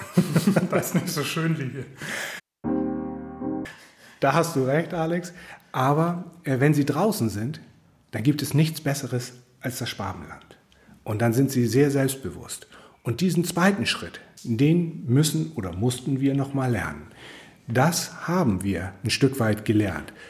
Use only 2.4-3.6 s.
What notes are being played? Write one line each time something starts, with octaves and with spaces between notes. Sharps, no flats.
D#2 D#3 G3 C4
D#3 G3 C4